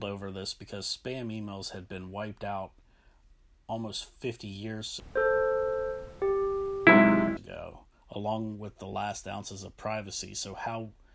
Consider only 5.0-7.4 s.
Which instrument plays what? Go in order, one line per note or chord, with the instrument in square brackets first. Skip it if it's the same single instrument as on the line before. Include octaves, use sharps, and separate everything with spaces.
[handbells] A4 C5
G4
[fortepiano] G#2 C3 F#3 [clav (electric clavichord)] E4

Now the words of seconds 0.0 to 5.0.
over this because spam emails had been wiped out almost 50 years